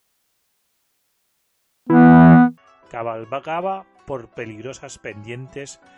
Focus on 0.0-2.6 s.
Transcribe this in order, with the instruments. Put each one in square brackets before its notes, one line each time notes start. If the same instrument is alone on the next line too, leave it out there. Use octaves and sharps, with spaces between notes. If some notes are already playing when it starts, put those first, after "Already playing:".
[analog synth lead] E3 [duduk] B3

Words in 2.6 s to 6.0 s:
cabalgaba por peligrosas pendientes